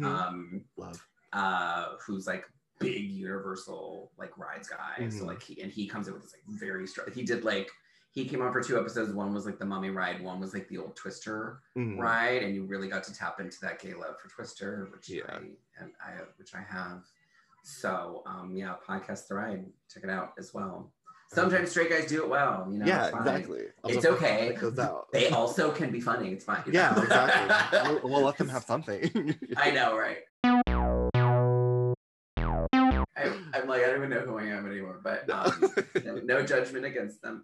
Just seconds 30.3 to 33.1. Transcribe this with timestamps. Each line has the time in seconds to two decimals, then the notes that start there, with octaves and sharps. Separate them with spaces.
30.44 B3
30.67 B1
31.14 B2
32.37 E1
32.73 C4
32.91 C2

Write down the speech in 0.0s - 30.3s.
um, love, uh, who's like big Universal like rides guy. Mm-hmm. So like he and he comes in with this like very strong. He did like he came on for two episodes. One was like the mummy ride, one was like the old Twister mm-hmm. ride, and you really got to tap into that gay love for Twister, which yeah. I and I which I have. So um, yeah, podcast the ride, check it out as well. Sometimes straight guys do it well, you know. Yeah, it's exactly. it's okay. They also can be funny. It's fine. Yeah, exactly. we'll, we'll, let them have something. I know, right?